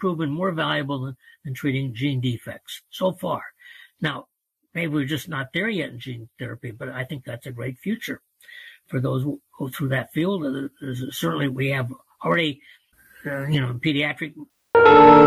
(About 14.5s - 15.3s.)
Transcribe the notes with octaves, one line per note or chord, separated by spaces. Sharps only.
A#4
D#3 A#3 D4 A4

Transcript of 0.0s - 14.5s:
proven more valuable than, than treating gene defects so far. Now, maybe we're just not there yet in gene therapy, but I think that's a great future for those who go through that field. Certainly, we have already, uh, you know, pediatric